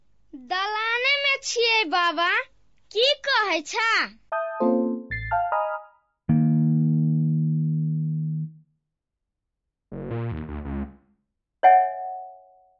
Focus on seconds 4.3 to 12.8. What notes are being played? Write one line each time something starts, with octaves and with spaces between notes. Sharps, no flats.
E5 A5 D#6 G6
A#3 C4 C#4 F4 A4 C5
A1 A6 C7
F5 G5 A5 F6
D#5 G#5 A#5 B5 D#6 F6
D#3 A#3
F#1
A#2
D#2
D2
C#2
C#5 D#5 E5 F#5 G#5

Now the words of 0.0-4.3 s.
दलाने में छियै बाबा। की कहै छा?